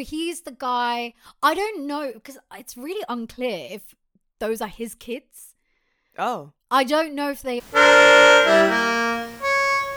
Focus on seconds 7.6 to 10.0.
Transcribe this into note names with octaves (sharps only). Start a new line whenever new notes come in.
D4 A#4 C5
G3 E4
A#3
C#5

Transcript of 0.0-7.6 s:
he's the guy. I don't know because it's really unclear if those are his kids. Oh, I don't know if they